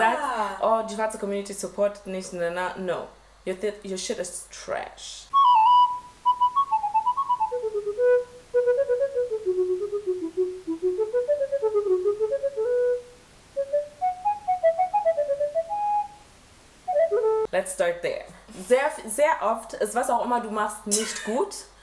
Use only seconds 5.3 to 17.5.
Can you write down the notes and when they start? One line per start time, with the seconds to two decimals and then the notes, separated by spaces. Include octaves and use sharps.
5.34 C#6
5.44 B5
5.55 A5
5.65 B5
6.25 B5
6.40 B5
6.56 C#6
6.71 A5
6.82 G#5
6.93 A5
7.05 B5
7.16 C#6
7.28 B5
7.39 A5
7.51 B4
7.62 A4
7.73 G#4
7.85 G#4
7.97 B4
8.53 B4
8.65 B4
8.76 C#5
8.88 B4
8.99 C#5
9.14 B4
9.30 A4
9.45 F#4
9.56 F#4
9.68 F#4
9.79 G#4
9.91 G#4
10.06 F#4
10.20 E4
10.36 F#4
10.67 E4
10.82 F#4
10.97 A4
11.12 B4
11.27 D5
11.39 C#5
11.50 C#5
11.61 A4
11.73 G#4
11.84 G#4
11.88 F#4
12.04 G#4
12.19 A4
12.30 C#5
12.42 C#5
12.56 A4
12.65 B4
13.56 C#5
13.72 D5
14.01 F#5
14.24 G#5
14.47 F#5
14.63 E5
14.78 F#5
14.93 G#5
15.04 E5
15.16 D5
15.27 C#5
15.39 D5
15.54 E5
15.69 G#5
16.87 F#5
16.93 D5
16.99 E5
17.10 G#4
17.16 B4
17.21 A4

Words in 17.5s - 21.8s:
Let's start there. Sehr, sehr oft ist was auch immer du machst nicht gut